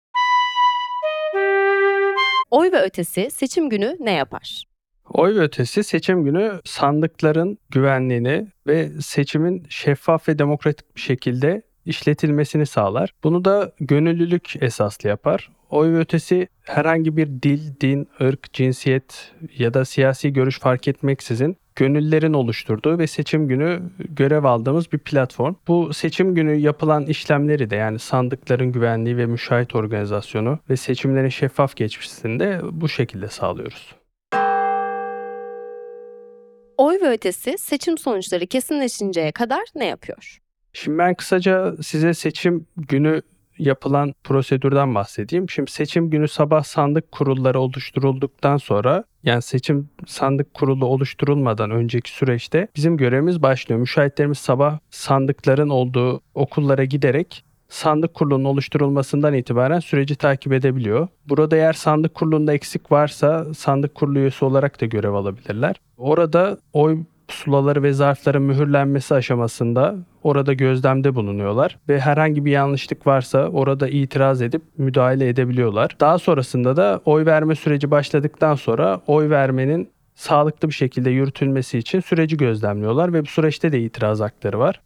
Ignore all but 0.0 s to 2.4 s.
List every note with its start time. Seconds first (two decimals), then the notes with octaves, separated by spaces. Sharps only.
0.15 B5
1.03 D#5
1.33 G4
2.16 C6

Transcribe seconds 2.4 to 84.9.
Oy ve Ötesi seçim günü ne yapar? Oy ve ötesi seçim günü sandıkların güvenliğini ve seçimin şeffaf ve demokratik bir şekilde işletilmesini sağlar. Bunu da gönüllülük esaslı yapar. Oy ve ötesi herhangi bir dil, din, ırk, cinsiyet ya da siyasi görüş fark etmeksizin gönüllerin oluşturduğu ve seçim günü görev aldığımız bir platform. Bu seçim günü yapılan işlemleri de yani sandıkların güvenliği ve müşahit organizasyonu ve seçimlerin şeffaf geçmesini de bu şekilde sağlıyoruz. Oy ve Ötesi seçim sonuçları kesinleşinceye kadar ne yapıyor? Şimdi ben kısaca size seçim günü yapılan prosedürden bahsedeyim. Şimdi seçim günü sabah sandık kurulları oluşturulduktan sonra yani seçim sandık kurulu oluşturulmadan önceki süreçte bizim görevimiz başlıyor. Müşahitlerimiz sabah sandıkların olduğu okullara giderek sandık kurulunun oluşturulmasından itibaren süreci takip edebiliyor. Burada eğer sandık kurulunda eksik varsa sandık kurulu üyesi olarak da görev alabilirler. Orada oy pusulaları ve zarfların mühürlenmesi aşamasında orada gözlemde bulunuyorlar ve herhangi bir yanlışlık varsa orada itiraz edip müdahale edebiliyorlar. Daha sonrasında da oy verme süreci başladıktan sonra oy vermenin sağlıklı bir şekilde yürütülmesi için süreci gözlemliyorlar ve bu süreçte de itiraz hakları var.